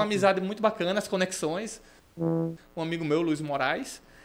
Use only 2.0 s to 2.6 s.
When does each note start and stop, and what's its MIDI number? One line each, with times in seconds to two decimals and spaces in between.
2.19 2.51 52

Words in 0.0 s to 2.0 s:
uma amizade muito bacana, as conexões.